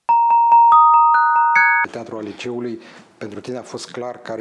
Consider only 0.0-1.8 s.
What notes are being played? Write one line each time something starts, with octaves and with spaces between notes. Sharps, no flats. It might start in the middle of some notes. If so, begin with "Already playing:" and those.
A#5
A#5
A#5
D#6
A#5
F#6
A#5
F#6 G#6 C#7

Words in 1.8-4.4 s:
teatru a liceului, pentru tine a fost clar care